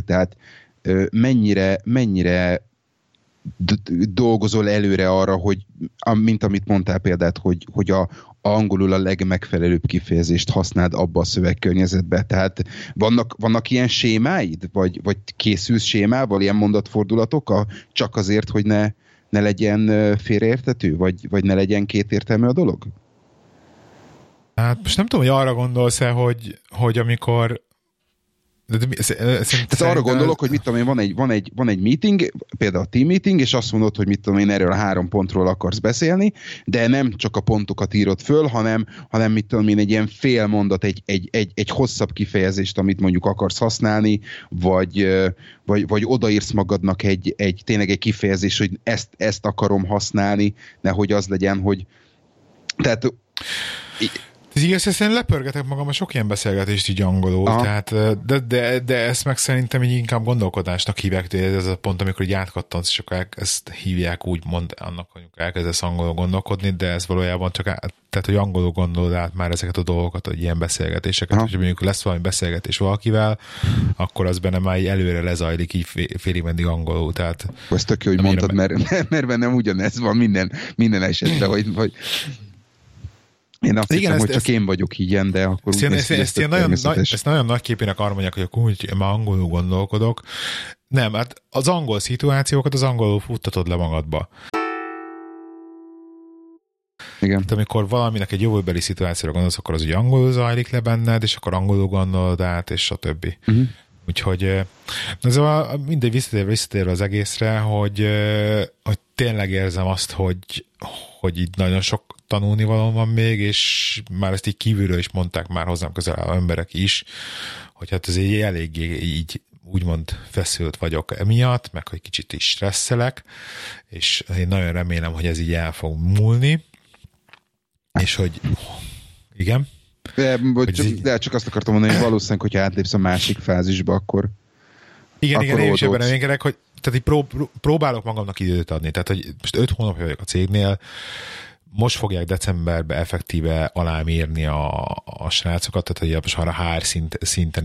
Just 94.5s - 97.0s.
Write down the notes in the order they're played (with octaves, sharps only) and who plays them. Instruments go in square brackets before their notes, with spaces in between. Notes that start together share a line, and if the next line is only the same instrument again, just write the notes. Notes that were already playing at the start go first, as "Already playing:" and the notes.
[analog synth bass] E4 [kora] F#4 G4 A4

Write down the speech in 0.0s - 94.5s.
Tehát ö, mennyire, mennyire dolgozol előre arra, hogy mint amit mondtál példát, hogy, hogy a, angolul a legmegfelelőbb kifejezést használd abba a szövegkörnyezetbe. Tehát vannak, vannak ilyen sémáid, vagy, vagy készülsz sémával, ilyen mondatfordulatok, csak azért, hogy ne, ne legyen félreértető, vagy, vagy ne legyen kétértelmű a dolog? Hát most nem tudom, hogy arra gondolsz-e, hogy, hogy amikor De, de, Tehát arra gondolok, hogy mit tudom én, van egy, van, egy, van egy meeting, például a team meeting, és azt mondod, hogy mit tudom én, erről a három pontról akarsz beszélni, de nem csak a pontokat írod föl, hanem, hanem mit tudom én, egy ilyen fél mondat, egy, egy, egy, egy hosszabb kifejezést, amit mondjuk akarsz használni, vagy, vagy, vagy odaírsz magadnak egy, egy tényleg egy kifejezés, hogy ezt, ezt akarom használni, nehogy az legyen, hogy tehát igaz, ezt én lepörgetek magam a sok ilyen beszélgetést így angolul, Aha. tehát, de, de, de, ezt meg szerintem így inkább gondolkodásnak hívják, ez a pont, amikor így átkattansz, és akkor ezt hívják úgy mond annak, hogy elkezdesz angolul gondolkodni, de ez valójában csak át, tehát, hogy angolul gondolod át már ezeket a dolgokat, hogy ilyen beszélgetéseket, Aha. hogy mondjuk lesz valami beszélgetés valakivel, akkor az benne már előre lezajlik így félig mendig angolul, tehát... Ezt tök jó, hogy mondtad, mert, mert bennem ugyanez van minden, minden esetben, hogy, hogy én azt Igen, hiszem, ezt, hogy csak ezt, én vagyok ilyen, de akkor ezt, úgy ezt, ezt, ezt, nagyon nagy, ezt nagyon nagy képének arra mondják, hogy akkor úgy már angolul gondolkodok. Nem, hát az angol szituációkat az angolul futtatod le magadba.